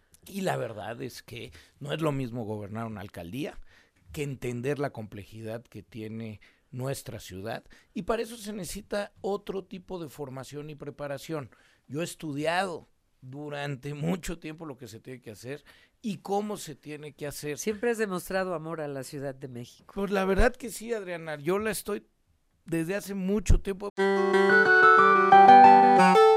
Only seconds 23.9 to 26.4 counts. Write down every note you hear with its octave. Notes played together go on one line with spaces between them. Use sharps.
G3
F#4
G3
A4 F#6
F#4 F#6
A4 E6
G3 D6
F#4
G3 G5
B3 G5
G3 A5
B3
F#3
A4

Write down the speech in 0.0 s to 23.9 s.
Y la verdad es que no es lo mismo gobernar una alcaldía que entender la complejidad que tiene nuestra ciudad y para eso se necesita otro tipo de formación y preparación. Yo he estudiado durante mucho tiempo lo que se tiene que hacer y cómo se tiene que hacer. Siempre has demostrado amor a la Ciudad de México. Pues la verdad que sí, Adriana, yo la estoy desde hace mucho tiempo.